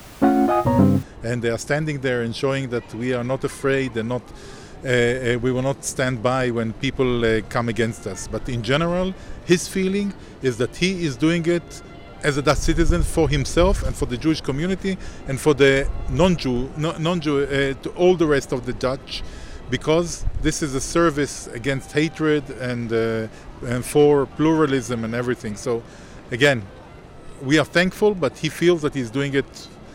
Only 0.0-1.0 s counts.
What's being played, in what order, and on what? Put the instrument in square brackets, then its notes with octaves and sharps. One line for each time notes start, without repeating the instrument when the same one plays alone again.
[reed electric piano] A3 C#4 F4 F#5
F4 D#5 F#5 G#5 D#6
C2 G2 A#2 B3 C#5 A#5
G2 C#3 C4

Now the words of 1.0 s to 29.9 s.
and they are standing there and showing that we are not afraid and not. Uh, uh, we will not stand by when people uh, come against us. But in general, his feeling is that he is doing it as a Dutch citizen for himself and for the Jewish community and for the non-Jew, non-Jew, uh, to all the rest of the Dutch, because this is a service against hatred and uh, and for pluralism and everything. So, again, we are thankful, but he feels that he's doing it